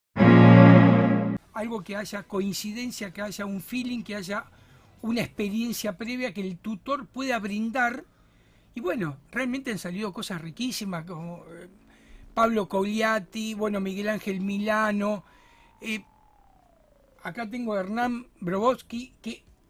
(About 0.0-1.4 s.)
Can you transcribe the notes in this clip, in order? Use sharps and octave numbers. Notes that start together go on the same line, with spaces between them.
A#2 F3 G#3 A#3 C#4